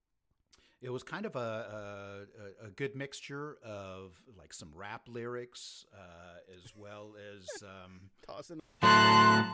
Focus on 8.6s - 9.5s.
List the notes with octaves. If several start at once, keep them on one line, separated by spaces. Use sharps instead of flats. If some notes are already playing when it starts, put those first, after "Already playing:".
A2 F#3 A3 A5 A#5 C6 F#6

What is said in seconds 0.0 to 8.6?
it was kind of a, a a good mixture of like some rap lyrics, uh, as well as um, Tossing